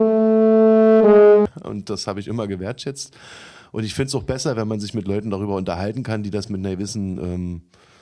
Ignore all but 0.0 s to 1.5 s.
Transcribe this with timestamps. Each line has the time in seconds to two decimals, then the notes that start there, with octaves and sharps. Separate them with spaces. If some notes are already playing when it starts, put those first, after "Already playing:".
Already playing: A3
1.03 G#3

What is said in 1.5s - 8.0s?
Und das habe ich immer gewertschätzt. Und ich finde es auch besser, wenn man sich mit Leuten darüber unterhalten kann, die das mit einer gewissen ähm,